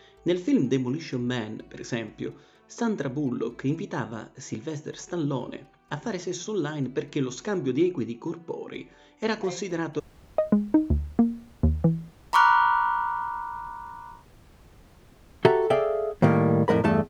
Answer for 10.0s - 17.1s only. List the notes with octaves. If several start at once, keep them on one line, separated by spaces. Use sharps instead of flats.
D#5
G#3
D#4
D2
A#3
D#2
E3
A#5 B5 C#6 D6 F6 F#6
F#4 G4 A4 E5 A#5
G#4 A4 D5 E5 F5 G5
A2 D#3 G3 A#3
F2 A2 G#3 A#4 B5
E2 G2 A3 A4 A5